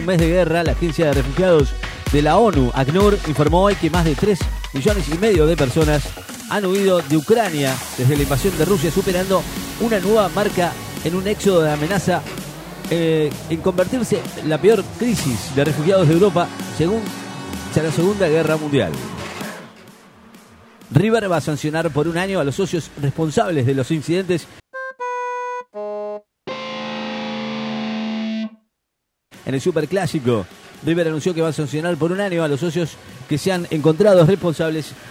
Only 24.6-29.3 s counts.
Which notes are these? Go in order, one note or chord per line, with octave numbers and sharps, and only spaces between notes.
C5
B4
G#3
A3 C5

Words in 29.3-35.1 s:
en el Superclásico. River anunció que va a sancionar por un año a los socios que se han encontrado responsables